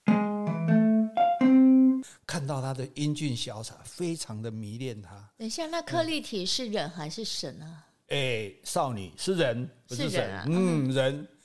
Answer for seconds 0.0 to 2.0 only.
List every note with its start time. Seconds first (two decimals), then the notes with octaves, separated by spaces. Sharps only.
0.08 G#3
0.47 E3
0.68 A3
1.17 F5
1.41 C4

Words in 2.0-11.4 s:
看到她的英俊潇洒，非常的迷恋她。等一下，那克利提是人还是神啊？哎、欸，少女是人，不是神。是啊、嗯，人，